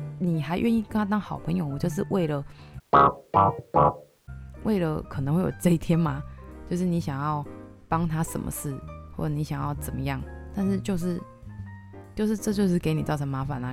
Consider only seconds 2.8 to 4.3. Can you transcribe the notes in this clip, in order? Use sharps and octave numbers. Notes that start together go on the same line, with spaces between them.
C#2 C#3 E3 G4
G2 E3 A#4
D2 C#3 E3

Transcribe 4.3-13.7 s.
为了可能会有这一天嘛，就是你想要帮他什么事，或者你想要怎么样，但是就是。就是这就是给你造成麻烦啊！